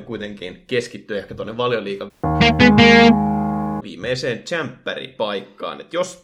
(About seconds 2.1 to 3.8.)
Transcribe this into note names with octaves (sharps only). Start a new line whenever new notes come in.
D#2
A#3
G#3 B3
A#3